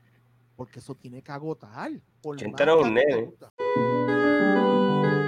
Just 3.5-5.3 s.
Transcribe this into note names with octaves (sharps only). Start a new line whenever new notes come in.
G#4 B4
B2
D4
D4 G#4
D4
G3
B3 B4
G3
D3
D3 G#4